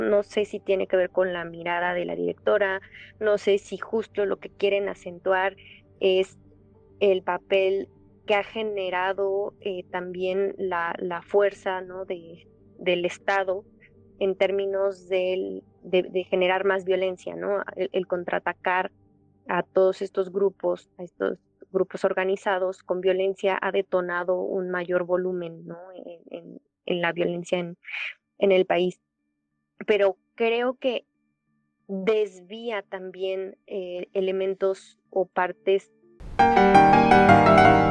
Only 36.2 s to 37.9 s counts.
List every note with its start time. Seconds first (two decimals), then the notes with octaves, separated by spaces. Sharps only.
36.39 A#3 G5
36.56 G3 F#5
36.74 D#3 G5
36.93 A#3 G#5
37.11 G3 F#5
37.28 D#3 F5
37.46 G3 E5
37.58 F#5
37.65 D#3 F5